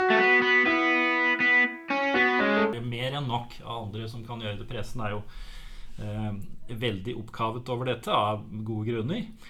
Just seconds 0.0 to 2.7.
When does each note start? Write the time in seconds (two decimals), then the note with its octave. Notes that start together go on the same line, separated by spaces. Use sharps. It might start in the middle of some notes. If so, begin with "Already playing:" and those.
Already playing: F#4
0.10 A3
0.17 B3
0.42 B3
0.66 B3 E4
1.40 B3
1.90 C#4
2.14 B3 F#4
2.39 G#3 C#4
2.57 A3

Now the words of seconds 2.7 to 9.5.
det jo mer enn nok av andre som kan gjøre det. Pressen er jo eh, veldig oppkavet over dette av gode grunner.